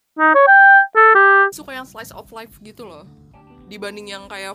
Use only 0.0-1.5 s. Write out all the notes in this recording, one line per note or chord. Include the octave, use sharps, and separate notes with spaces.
D#4
C#5
G5
A4
G4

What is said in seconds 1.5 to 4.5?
suka yang slice of life gitu loh dibanding yang kayak